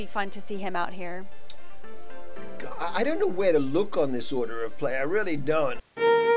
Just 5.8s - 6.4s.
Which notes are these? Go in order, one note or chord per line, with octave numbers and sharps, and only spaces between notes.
A#4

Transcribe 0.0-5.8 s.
be fun to see him out here. I don't know where to look on this order of play. I really don't.